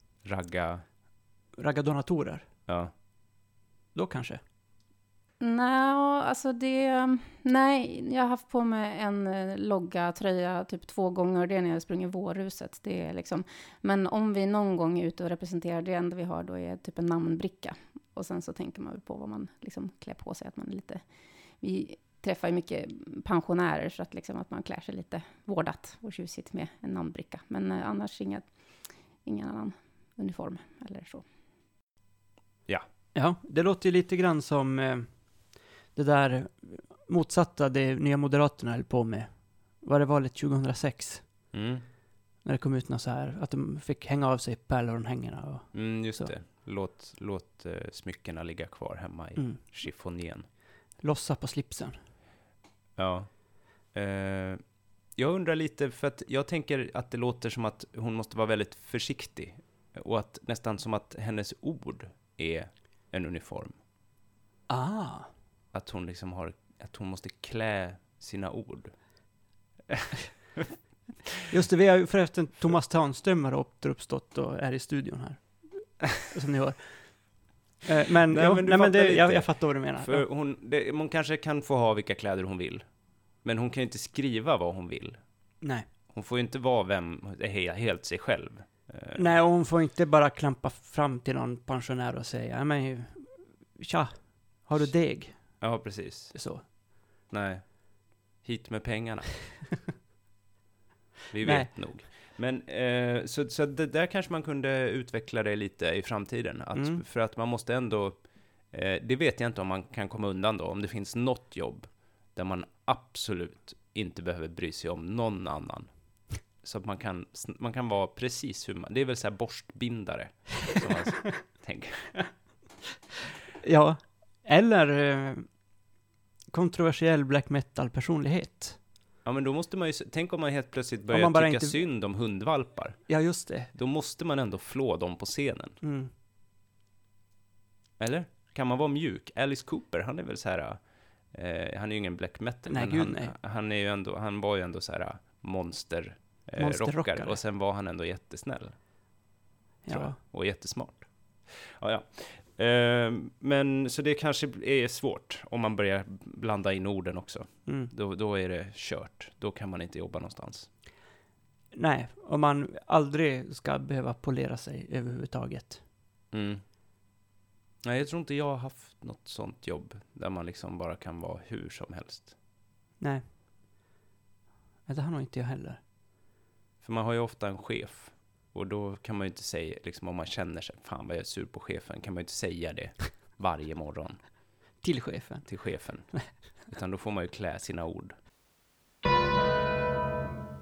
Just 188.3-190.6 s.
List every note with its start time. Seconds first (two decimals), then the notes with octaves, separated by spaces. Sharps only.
189.05 F1 C#2 G3 F4 B4 D5
189.37 G3 A3 D#5